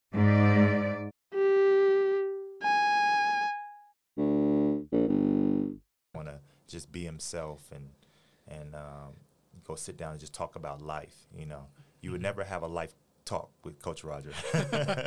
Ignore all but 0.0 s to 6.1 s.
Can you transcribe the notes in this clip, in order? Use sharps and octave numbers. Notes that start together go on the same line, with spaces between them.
G#2 D5
G4
G#5
D2
A#1
G1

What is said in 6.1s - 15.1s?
want to just be himself and and um, go sit down and just talk about life. You know, you would mm-hmm. never have a life talk with Coach Roger.